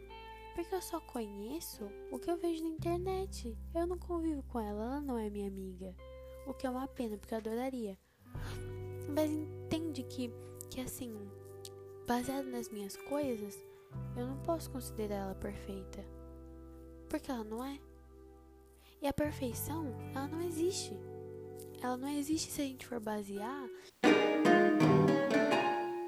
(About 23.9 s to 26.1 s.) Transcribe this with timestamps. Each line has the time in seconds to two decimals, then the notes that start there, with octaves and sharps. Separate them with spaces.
24.04 B3 D4 D#4 G#4 A#4
24.45 G#3 D#4 F4
24.80 G2 B2 D#3
25.08 C#4
25.31 A3 D4
25.51 F4 G#5 A#5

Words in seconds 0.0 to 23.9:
Porque eu só conheço o que eu vejo na internet. Eu não convivo com ela, ela não é minha amiga. O que é uma pena, porque eu adoraria. Mas entende que, que assim, baseado nas minhas coisas, eu não posso considerar ela perfeita. Porque ela não é. E a perfeição, ela não existe ela não existe se a gente for basear